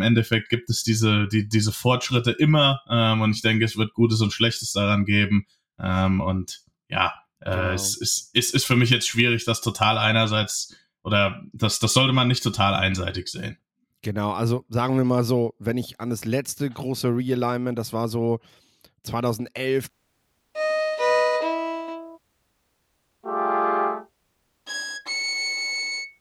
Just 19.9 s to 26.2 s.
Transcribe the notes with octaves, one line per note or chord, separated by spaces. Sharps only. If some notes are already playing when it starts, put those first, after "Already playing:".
D#5
B4 D#5
E4
G3 A3 F4 G4 G#4
G#6
C#7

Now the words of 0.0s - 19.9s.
Endeffekt gibt es diese, die, diese Fortschritte immer ähm, und ich denke, es wird Gutes und Schlechtes daran geben. Ähm, und ja, äh, genau. es, es, es ist für mich jetzt schwierig, das total einerseits oder das, das sollte man nicht total einseitig sehen. Genau, also sagen wir mal so, wenn ich an das letzte große Realignment, das war so 2011,